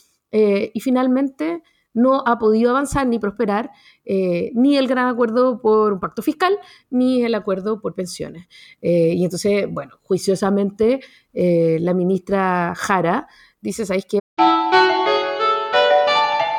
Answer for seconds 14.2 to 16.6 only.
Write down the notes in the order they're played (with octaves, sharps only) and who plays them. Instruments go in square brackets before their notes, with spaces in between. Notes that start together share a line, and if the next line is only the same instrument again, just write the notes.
[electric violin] E4 [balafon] F#5 A5
[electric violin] F#4 [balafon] F#5 A5
[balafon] E5 G#5
[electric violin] G#4 [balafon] C#5 E5
[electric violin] A4
[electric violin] B4 [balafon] D5 F#5
[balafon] D5 F#5
[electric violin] D5 [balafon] G#5
[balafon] A5
G#5
A5
E5 G#5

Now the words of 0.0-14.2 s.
Eh, y finalmente no ha podido avanzar ni prosperar eh, ni el gran acuerdo por un pacto fiscal, ni el acuerdo por pensiones. y entonces, bueno, juiciosamente, la ministra Jara dice, ¿sabéis qué?